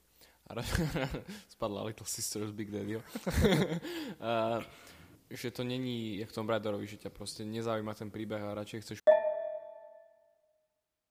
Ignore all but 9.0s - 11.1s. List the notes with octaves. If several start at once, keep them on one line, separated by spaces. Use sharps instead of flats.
D#5 E5 A5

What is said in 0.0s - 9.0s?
a ra- spadla Little Sisters Big Daddy. uh, že to není jak Tom Raiderovi, že ťa proste nezaujíma ten príbeh a radšej chceš